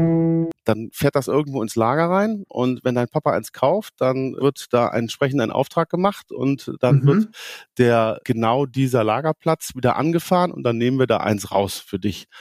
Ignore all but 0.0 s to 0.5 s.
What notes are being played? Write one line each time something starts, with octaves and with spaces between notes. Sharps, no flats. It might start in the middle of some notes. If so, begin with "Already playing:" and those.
Already playing: E3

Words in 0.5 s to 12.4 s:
dann fährt das irgendwo ins Lager rein und wenn dein Papa eins kauft, dann wird da entsprechend ein Auftrag gemacht und dann mhm. wird der genau dieser Lagerplatz wieder angefahren und dann nehmen wir da eins raus für dich